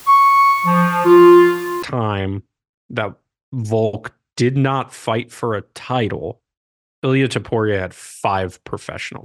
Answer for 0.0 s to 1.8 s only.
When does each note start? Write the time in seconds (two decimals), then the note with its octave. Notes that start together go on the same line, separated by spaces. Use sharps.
0.07 C#6
0.65 F3
1.05 F4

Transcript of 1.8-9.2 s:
time that Volk did not fight for a title, Ilia Topuria had five professional